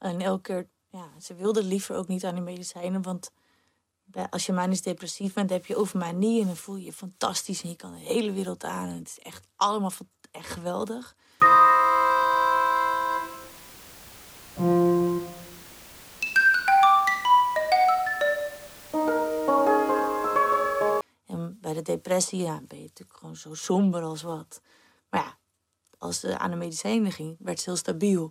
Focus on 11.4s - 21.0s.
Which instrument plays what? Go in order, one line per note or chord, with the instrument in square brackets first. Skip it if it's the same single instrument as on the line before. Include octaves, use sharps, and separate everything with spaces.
[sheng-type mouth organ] E4 C5 [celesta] D#6 A#6
[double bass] F3
[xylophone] E7
G6
F#6
G5
D6
B6
B5
D#5
F#5
E6
A6
D5
[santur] D#4
A#4
C#4
G#4
C5
E6
C#5
C#5
G#3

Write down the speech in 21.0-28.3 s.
En bij de depressie, ja, ben je natuurlijk gewoon zo somber als wat. Maar ja, als ze aan de medicijnen ging, werd ze heel stabiel.